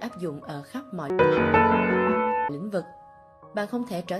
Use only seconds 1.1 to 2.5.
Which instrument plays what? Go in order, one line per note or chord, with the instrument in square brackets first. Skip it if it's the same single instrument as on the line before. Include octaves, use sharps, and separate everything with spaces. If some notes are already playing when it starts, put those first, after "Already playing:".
Already playing: [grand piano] F#3
[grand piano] D#3 [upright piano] B4
[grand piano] F#1
[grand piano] F#1 [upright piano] A4
[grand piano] F#2
F#3
A3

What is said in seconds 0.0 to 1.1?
áp dụng ở khắp mọi